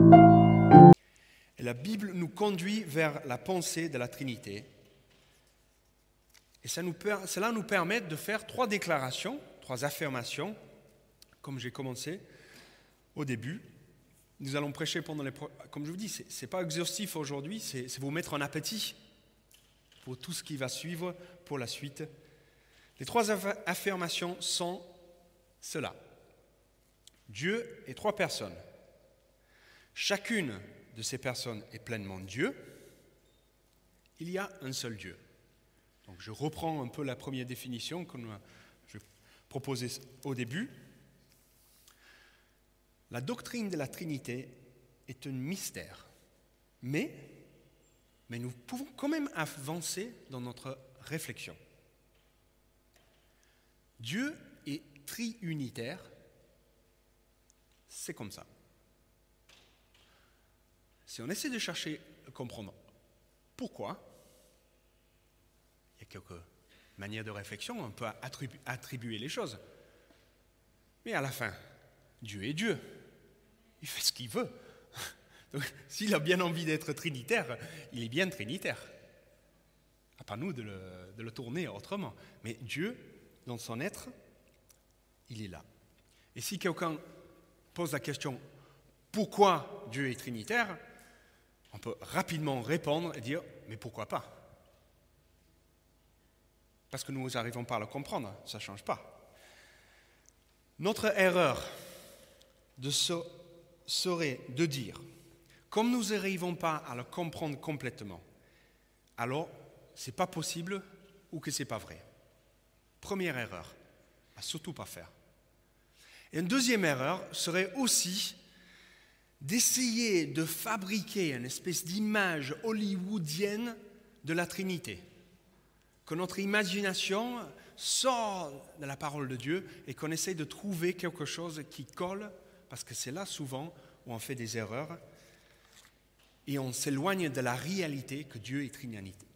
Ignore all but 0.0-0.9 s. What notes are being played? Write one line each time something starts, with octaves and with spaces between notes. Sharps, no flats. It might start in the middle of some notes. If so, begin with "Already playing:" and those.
Already playing: A1 A2 E3
F5
D3 F3 G5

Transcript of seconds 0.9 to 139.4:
Et la Bible nous conduit vers la pensée de la Trinité. Et cela nous permet de faire trois déclarations, trois affirmations, comme j'ai commencé au début. Nous allons prêcher pendant les... Comme je vous dis, ce n'est pas exhaustif aujourd'hui, c'est vous mettre en appétit pour tout ce qui va suivre pour la suite. Les trois affirmations sont cela. Dieu est trois personnes. Chacune de ces personnes est pleinement Dieu. Il y a un seul Dieu. Donc je reprends un peu la première définition que je proposais au début. La doctrine de la Trinité est un mystère, mais, mais nous pouvons quand même avancer dans notre réflexion. Dieu est triunitaire, c'est comme ça. Si on essaie de chercher à comprendre pourquoi, il y a quelques manières de réflexion, on peut attribuer les choses. Mais à la fin, Dieu est Dieu. Il fait ce qu'il veut. Donc, s'il a bien envie d'être trinitaire, il est bien trinitaire. À pas nous de le tourner autrement. Mais Dieu, dans son être, il est là. Et si quelqu'un pose la question pourquoi Dieu est trinitaire, on peut rapidement répondre et dire mais pourquoi pas? Parce que nous n'arrivons pas à le comprendre, ça ne change pas. Notre erreur de serait de dire, comme nous n'arrivons pas à le comprendre complètement, alors ce n'est pas possible ou que ce n'est pas vrai. Première erreur, à surtout pas faire. Et une deuxième erreur serait aussi d'essayer de fabriquer une espèce d'image hollywoodienne de la Trinité. Que notre imagination sort de la parole de Dieu et qu'on essaie de trouver quelque chose qui colle, parce que c'est là souvent où on fait des erreurs et on s'éloigne de la réalité que Dieu est